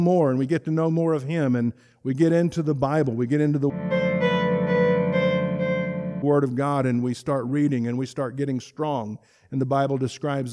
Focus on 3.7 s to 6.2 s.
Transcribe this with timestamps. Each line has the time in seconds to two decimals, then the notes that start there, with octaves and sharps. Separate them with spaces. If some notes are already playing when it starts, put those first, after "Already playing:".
Already playing: F#2 D3 F3 A3
3.91 C5
4.21 B4
4.68 B4
5.13 C5
5.59 C5